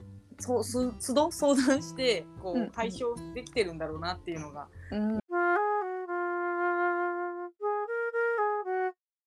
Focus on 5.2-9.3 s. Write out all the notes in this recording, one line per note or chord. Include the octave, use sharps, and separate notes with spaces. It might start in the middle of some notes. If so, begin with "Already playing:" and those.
F4
G#4
F#4
F4
G#4
A#4
A#4
G#4
F#4